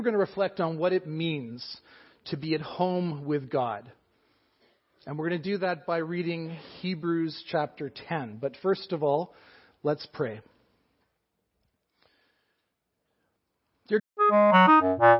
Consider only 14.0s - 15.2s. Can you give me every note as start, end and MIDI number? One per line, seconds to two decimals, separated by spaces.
14.19 14.29 68
14.31 14.49 56
14.52 14.63 54
14.68 14.78 63
14.82 14.93 42
14.99 15.13 46